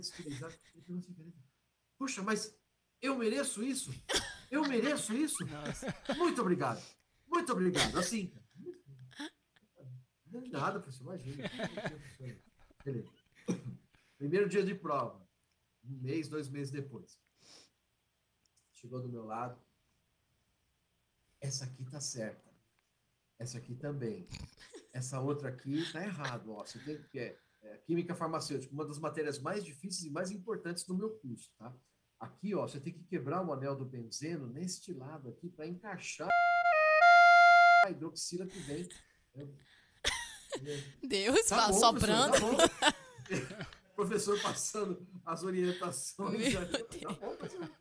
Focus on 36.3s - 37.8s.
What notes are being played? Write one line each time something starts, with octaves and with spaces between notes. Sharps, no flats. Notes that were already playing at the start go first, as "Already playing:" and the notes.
Already playing: F5
F5
D#5
F5